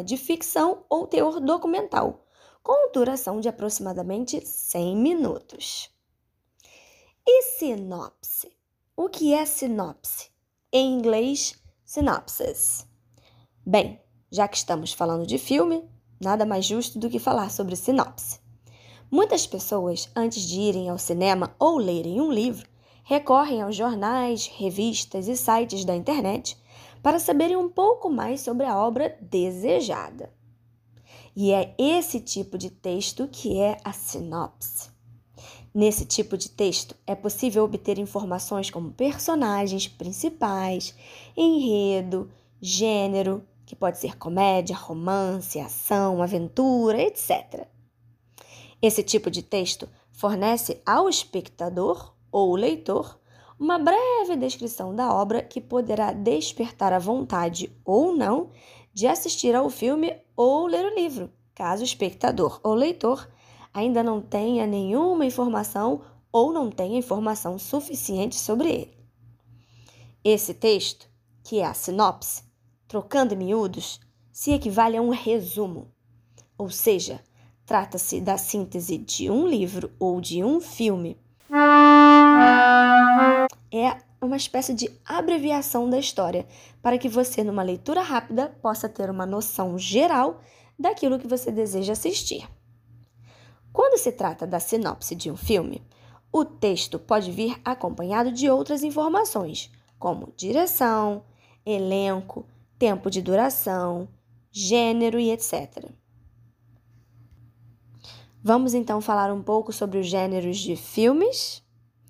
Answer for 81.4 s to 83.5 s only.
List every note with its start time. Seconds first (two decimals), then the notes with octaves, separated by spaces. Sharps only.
81.52 D4
82.34 B3
83.15 C4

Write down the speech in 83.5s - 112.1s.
É uma espécie de abreviação da história, para que você, numa leitura rápida, possa ter uma noção geral daquilo que você deseja assistir. Quando se trata da sinopse de um filme, o texto pode vir acompanhado de outras informações, como direção, elenco, tempo de duração, gênero e etc. Vamos então falar um pouco sobre os gêneros de filmes?